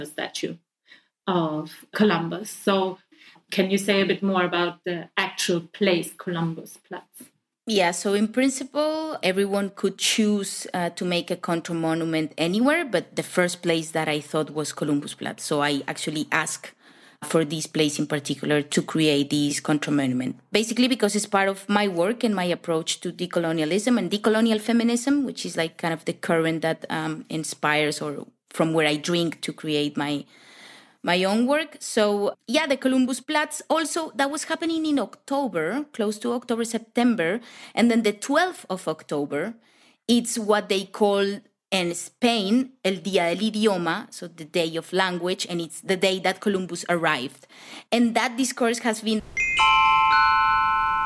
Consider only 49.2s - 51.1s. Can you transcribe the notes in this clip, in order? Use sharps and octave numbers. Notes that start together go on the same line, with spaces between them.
C7 D#7
A5 C6 E6 D7 E7 F#7
A5
E6 F#6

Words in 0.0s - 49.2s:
a statue of Columbus. So, can you say a bit more about the actual place, Kolumbusplatz? Yeah, so in principle, everyone could choose uh, to make a contra monument anywhere, but the first place that I thought was Kolumbusplatz. So I actually asked for this place in particular to create this contra monument. Basically, because it's part of my work and my approach to decolonialism and decolonial feminism, which is like kind of the current that um, inspires or from where I drink to create my my own work. So yeah, the Kolumbusplatz also that was happening in October, close to October, September, and then the 12th of October, it's what they call in Spain El Día del Idioma, so the day of language, and it's the day that Columbus arrived. And that discourse has been